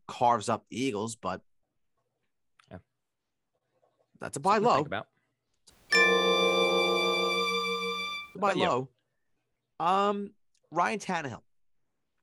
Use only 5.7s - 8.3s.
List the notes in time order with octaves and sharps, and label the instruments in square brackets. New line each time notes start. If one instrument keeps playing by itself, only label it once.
[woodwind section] F2 E3 [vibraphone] F#3 A#4 C6 [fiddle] D6 [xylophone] A6 D7